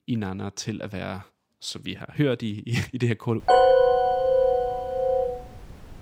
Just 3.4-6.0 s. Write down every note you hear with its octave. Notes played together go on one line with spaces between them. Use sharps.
B4 C5 F#5